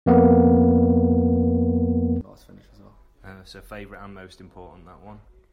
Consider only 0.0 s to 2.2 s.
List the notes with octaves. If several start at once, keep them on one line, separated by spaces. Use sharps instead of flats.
F2 A#3 B3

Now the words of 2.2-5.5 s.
nice finish as well. Uh, so favourite and most important that one,